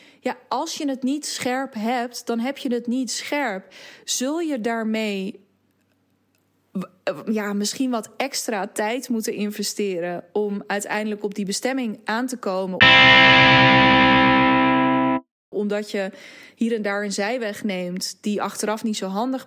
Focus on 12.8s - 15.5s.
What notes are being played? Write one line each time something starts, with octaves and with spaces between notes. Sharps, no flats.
C4 E4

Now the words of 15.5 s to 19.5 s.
omdat je hier en daar een zijweg neemt die achteraf niet zo handig